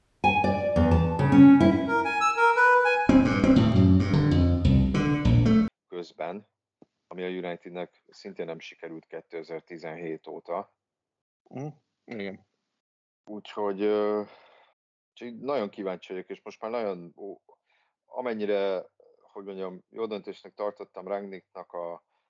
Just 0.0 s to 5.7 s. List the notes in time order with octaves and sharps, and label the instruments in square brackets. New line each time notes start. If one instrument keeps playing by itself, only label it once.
[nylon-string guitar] G#5
D5
E2
A5
C#3
C#4
E4
[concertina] A#4
G#5
E6
A#4
B4
G#5
[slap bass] C4
G2
C4
A2
F#2
G2
D3
F2
C2
D3
A#1
A3